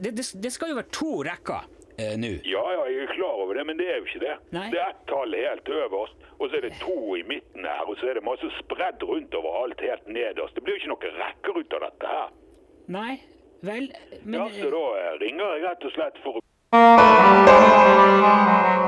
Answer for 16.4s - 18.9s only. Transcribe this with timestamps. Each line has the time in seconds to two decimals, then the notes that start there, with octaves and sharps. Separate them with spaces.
16.73 A#3
16.97 A3 B4
17.18 F#3
17.22 G3
17.47 G#3 C5
17.59 A3
17.72 G#3
17.84 G3
17.96 G3
18.22 G#3
18.46 F#3
18.63 F#3